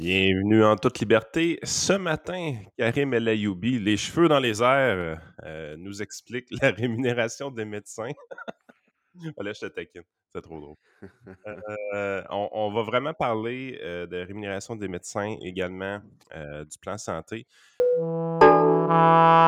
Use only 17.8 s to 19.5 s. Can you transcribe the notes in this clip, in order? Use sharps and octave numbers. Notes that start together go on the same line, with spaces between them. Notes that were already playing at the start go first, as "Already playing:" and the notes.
Already playing: B4
E3
D4 F#4 A4 D5 A5
E3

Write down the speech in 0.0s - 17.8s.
Bienvenue en toute liberté. Ce matin, Karim El Ayoubi, les cheveux dans les airs, euh, nous explique la rémunération des médecins. Voilà, je te taquine. C'est trop drôle. Euh, on, va vraiment parler euh, de rémunération des médecins, également du plan santé.